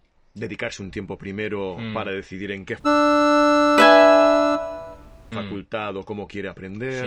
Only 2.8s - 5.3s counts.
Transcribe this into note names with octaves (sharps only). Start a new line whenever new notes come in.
D4 E6
B4 E5 G#5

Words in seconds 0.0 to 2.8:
dedicarse un tiempo primero Mm. para decidir en qué Mm.